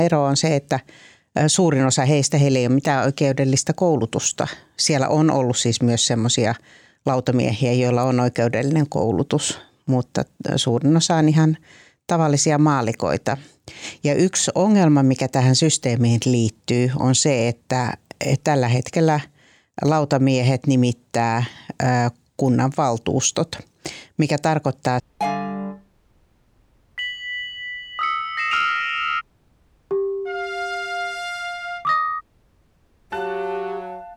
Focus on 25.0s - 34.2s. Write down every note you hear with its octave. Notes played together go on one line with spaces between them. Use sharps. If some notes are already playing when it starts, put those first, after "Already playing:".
D3 G3 F5 G#5
B6 F#7
D#6 E6 C#7
A#6 C7 E7
E6 F6 C7 D7 D#7 F7
G4
F5
D6 D#6 A#6
F#3 G4 F5 A5 F#6